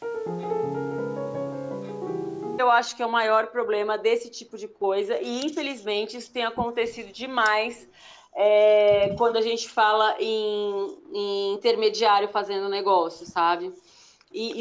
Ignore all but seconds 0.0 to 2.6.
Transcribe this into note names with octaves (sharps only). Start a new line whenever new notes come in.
A#4
A4
F3 G#4
G#4
A4
C#3
A#4
A#4
G#3 B4
C#5
C#3 C#5
C5
G3 B4
G#4
F#4
E3 G4
G4
A#3 G#4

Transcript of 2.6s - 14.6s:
eu acho que é o maior problema desse tipo de coisa, e infelizmente isso tem acontecido demais é, quando a gente fala em, em intermediário fazendo negócio, sabe? E